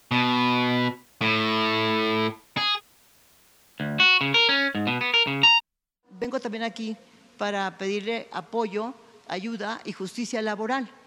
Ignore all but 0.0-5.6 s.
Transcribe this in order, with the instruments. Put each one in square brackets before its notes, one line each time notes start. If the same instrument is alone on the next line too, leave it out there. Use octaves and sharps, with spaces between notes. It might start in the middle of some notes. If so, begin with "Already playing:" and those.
[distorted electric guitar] B2
A2
G#4
[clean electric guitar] D2
F#4
C#3
A#4
C#4
G#2
B2
B3
A#4
C#3
A#5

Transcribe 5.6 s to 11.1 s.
Vengo también aquí para pedirle apoyo, ayuda y justicia laboral,